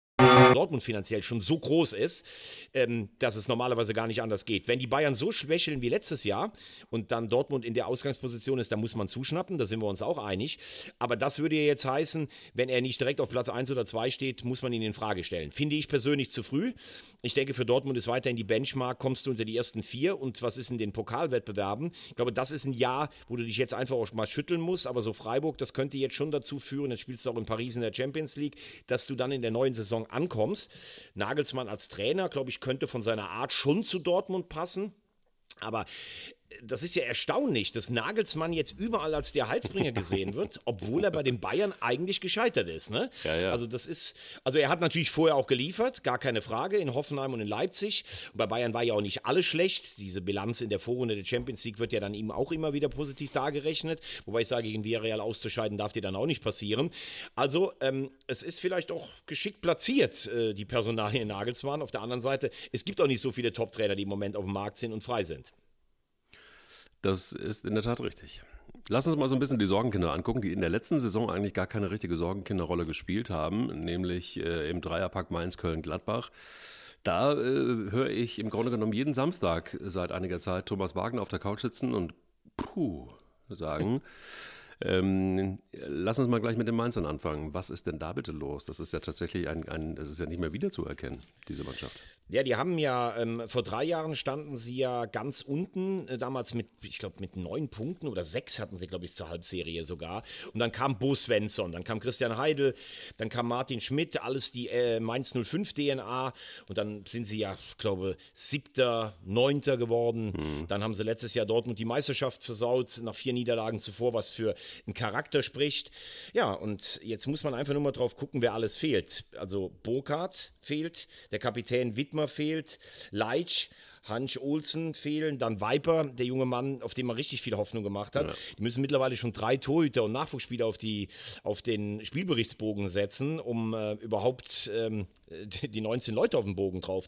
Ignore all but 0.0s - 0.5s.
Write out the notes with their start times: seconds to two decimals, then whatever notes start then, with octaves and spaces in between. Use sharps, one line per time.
0.19 B2
0.36 B2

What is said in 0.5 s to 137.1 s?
Dortmund finanziell schon so groß ist, ähm, dass es normalerweise gar nicht anders geht. Wenn die Bayern so schwächeln wie letztes Jahr und dann Dortmund in der Ausgangsposition ist, dann muss man zuschnappen, da sind wir uns auch einig. Aber das würde ja jetzt heißen, wenn er nicht direkt auf Platz 1 oder 2 steht, muss man ihn in Frage stellen. Finde ich persönlich zu früh. Ich denke, für Dortmund ist weiterhin die Benchmark, kommst du unter die ersten vier und was ist in den Pokalwettbewerben? Ich glaube, das ist ein Jahr, wo du dich jetzt einfach auch mal schütteln musst, aber so Freiburg, das könnte jetzt schon dazu führen, jetzt spielst du auch in Paris in der Champions League, dass du dann in der neuen Saison ankommst. Nagelsmann als Trainer, glaube ich, könnte von seiner Art schon zu Dortmund passen. Aber das ist ja erstaunlich, dass Nagelsmann jetzt überall als der Halsbringer gesehen wird, obwohl er bei den Bayern eigentlich gescheitert ist. Ne? Ja, ja. Also das ist, also er hat natürlich vorher auch geliefert, gar keine Frage, in Hoffenheim und in Leipzig. Und bei Bayern war ja auch nicht alles schlecht. Diese Bilanz in der Vorrunde der Champions League wird ja dann ihm auch immer wieder positiv dargerechnet. Wobei ich sage, gegen Villarreal auszuscheiden darf dir dann auch nicht passieren. Also ähm, es ist vielleicht auch geschickt platziert, äh, die Personalie Nagelsmann. Auf der anderen Seite, es gibt auch nicht so viele Top-Trainer, die im Moment auf dem Markt sind und frei sind. Das ist in der Tat richtig. Lass uns mal so ein bisschen die Sorgenkinder angucken, die in der letzten Saison eigentlich gar keine richtige Sorgenkinderrolle gespielt haben, nämlich äh, im Dreierpack Mainz, Köln, Gladbach. Da äh, höre ich im Grunde genommen jeden Samstag seit einiger Zeit Thomas Wagner auf der Couch sitzen und puh sagen. Ähm, lass uns mal gleich mit den Mainzern anfangen. Was ist denn da bitte los? Das ist ja tatsächlich ein, ein das ist ja nicht mehr wiederzuerkennen, diese Mannschaft. Ja, die haben ja, ähm, vor drei Jahren standen sie ja ganz unten, äh, damals mit, ich glaube, mit neun Punkten oder sechs hatten sie, glaube ich, zur Halbserie sogar. Und dann kam Bo Svensson, dann kam Christian Heidel, dann kam Martin Schmidt, alles die äh, Mainz 05 DNA. Und dann sind sie ja, glaube siebter, neunter geworden. Mhm. Dann haben sie letztes Jahr Dortmund die Meisterschaft versaut, nach vier Niederlagen zuvor, was für einen Charakter spricht. Ja, und jetzt muss man einfach nur mal drauf gucken, wer alles fehlt. Also Burkhardt fehlt, der Kapitän Wittmer fehlt, Leitsch Hans Olsen fehlen, dann Viper, der junge Mann, auf den man richtig viel Hoffnung gemacht hat. Ja. Die müssen mittlerweile schon drei Torhüter und Nachwuchsspieler auf, die, auf den Spielberichtsbogen setzen, um äh, überhaupt ähm, die 19 Leute auf den Bogen drauf